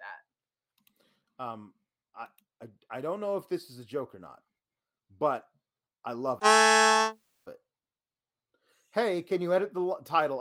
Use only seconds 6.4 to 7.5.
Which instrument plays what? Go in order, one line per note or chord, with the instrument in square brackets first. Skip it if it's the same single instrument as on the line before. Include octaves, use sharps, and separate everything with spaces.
[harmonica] A3 G#5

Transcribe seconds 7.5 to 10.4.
it. Hey, can you edit the title?